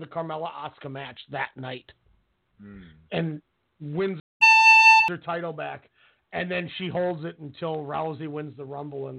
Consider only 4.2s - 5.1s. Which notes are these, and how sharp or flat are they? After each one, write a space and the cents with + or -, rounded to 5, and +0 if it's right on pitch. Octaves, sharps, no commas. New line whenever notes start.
A5 +20